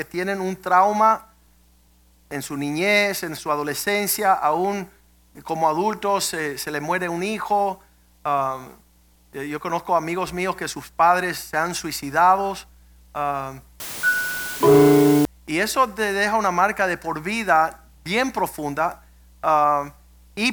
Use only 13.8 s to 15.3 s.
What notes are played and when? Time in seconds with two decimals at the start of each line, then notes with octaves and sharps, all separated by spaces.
14.03 F#6
14.63 D3 F4 G#4 E5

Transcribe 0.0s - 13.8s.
tienen un trauma en su niñez, en su adolescencia, aún como adultos se, le muere un hijo. Um, yo conozco amigos míos que sus padres se han suicidado. Um,